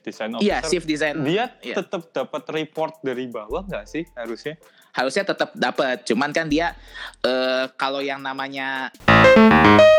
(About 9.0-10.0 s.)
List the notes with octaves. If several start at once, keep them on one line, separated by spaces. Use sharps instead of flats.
A1
C5
A3
D#2
G#2
D#5